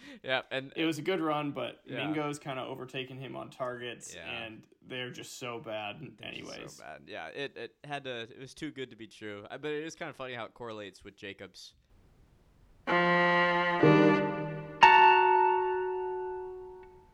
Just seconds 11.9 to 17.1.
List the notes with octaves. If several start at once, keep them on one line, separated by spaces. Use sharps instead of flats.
F3
D#3 G3 D4
F#4 A5 A#5